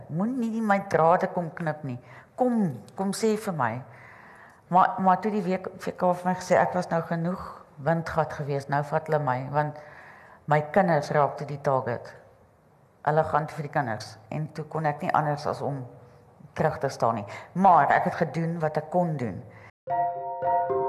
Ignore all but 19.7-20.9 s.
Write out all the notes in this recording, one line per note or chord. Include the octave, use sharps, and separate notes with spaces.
C5 F5 A#5
G4
C5 F5 A#5
G4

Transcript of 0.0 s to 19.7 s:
Moenie my drade kom knip nie. Kom, kom sê vir my. Maar maar toe die week vir my gesê ek was nou genoeg windgat gewees. Nou vat hulle my want my kinders raak te die target. Hulle gaan vir die kinders en toe kon ek nie anders as om terug te staan nie. Maar ek het gedoen wat ek kon doen.